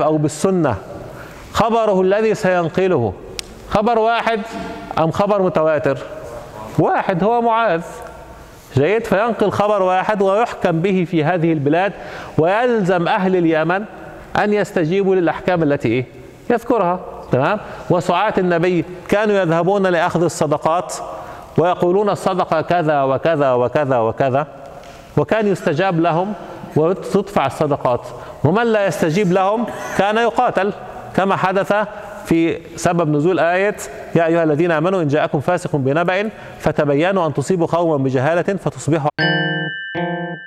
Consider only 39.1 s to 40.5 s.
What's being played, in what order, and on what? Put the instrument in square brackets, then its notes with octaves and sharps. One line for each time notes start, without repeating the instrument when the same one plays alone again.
[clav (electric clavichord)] D#3 F3 [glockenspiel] G6 A6 F#7
[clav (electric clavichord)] E3 F3